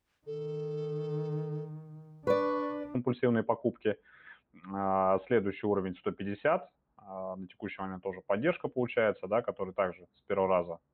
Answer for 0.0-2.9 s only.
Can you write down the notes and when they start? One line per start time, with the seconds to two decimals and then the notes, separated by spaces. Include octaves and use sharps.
0.26 D#3 A4
2.27 D4 B4 D5 C#6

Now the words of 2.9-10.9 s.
импульсивные покупки. А, следующий уровень 150, а, на текущий момент тоже поддержка получается, да, который также с первого раза